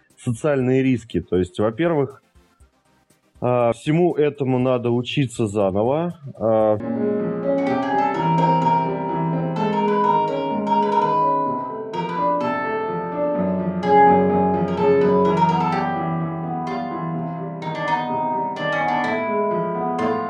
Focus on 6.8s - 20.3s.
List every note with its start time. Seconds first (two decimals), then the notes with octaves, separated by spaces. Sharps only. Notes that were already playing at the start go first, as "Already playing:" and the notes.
Already playing: A#2 C#4
6.96 G#3
7.19 F3
7.43 C#4
7.58 F#4
7.67 C3 G4
7.82 G#4
7.91 G3
7.98 A4
8.14 E3 A#4
8.38 C4 A#4
8.61 C3 A#4
8.85 G3
9.09 E3
9.33 C4
9.56 G#2 A4
9.73 A#4
9.80 G#3
9.88 B4
10.04 D#3 A#4
10.28 C#4 A#4
10.50 G#2
10.67 A#4
10.75 G#3
10.82 B4
10.92 A#4
10.99 D#3 B4
11.22 C#4
11.46 C3
11.70 A3
11.93 F3 A#4
12.09 B4
12.17 D4
12.41 C3 A4
12.64 A3
12.88 F3
13.12 D4
13.35 F#2
13.59 F3
13.82 C#3 G#4
14.07 F#2
14.30 F#2
14.54 F3
14.68 A#4
14.77 C#3 A4
15.01 F#2 B4
15.25 E3 A#4
15.37 A#4
15.49 B3 A#4
15.60 A4
15.72 G3 G4
15.96 E3
16.20 E3
16.43 B3
16.67 G3 F4
16.91 E3
17.14 C3
17.38 G3
17.62 D#3 D#4
17.75 D4
17.85 B3 D#4
18.10 C3
18.33 G3
18.56 D#3 D4
18.72 C#4
18.80 B3
18.88 D4
19.04 A2 E4
19.27 G#3
19.51 F3
19.75 B3
19.99 A2 F4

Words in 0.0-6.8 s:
социальные риски. То есть, во-первых, э, всему этому надо учиться заново.